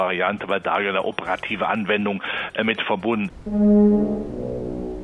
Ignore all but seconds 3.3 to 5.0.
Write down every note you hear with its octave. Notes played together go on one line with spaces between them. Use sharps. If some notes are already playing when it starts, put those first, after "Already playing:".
G#3
D2
B1
B1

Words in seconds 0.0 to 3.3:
Variante, weil da ja eine operative Anwendung äh, mit verbunden